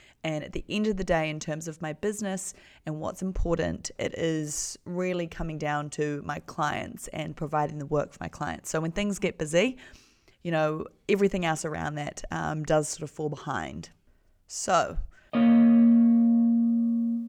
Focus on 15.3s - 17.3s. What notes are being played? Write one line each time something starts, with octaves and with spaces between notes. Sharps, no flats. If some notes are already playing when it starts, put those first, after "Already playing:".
A#3 C#5 D#5